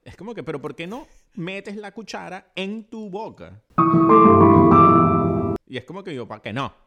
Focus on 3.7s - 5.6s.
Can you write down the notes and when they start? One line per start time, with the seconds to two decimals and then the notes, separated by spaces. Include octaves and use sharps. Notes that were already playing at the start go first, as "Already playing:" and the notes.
3.78 E3 C#6 D#6
3.93 E3
4.09 A3 C6 D6
4.25 G2
4.40 E3 B5 C#6
4.56 E2
4.71 E3 D6 E6
4.87 E3